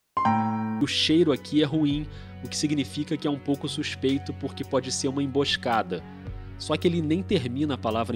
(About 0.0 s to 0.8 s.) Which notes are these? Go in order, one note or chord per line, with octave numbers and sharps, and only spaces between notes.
C6
A2 G5 A#5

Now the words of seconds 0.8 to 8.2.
o cheiro aqui é ruim, o que significa que é um pouco suspeito porque pode ser uma emboscada. Só que ele nem termina a palavra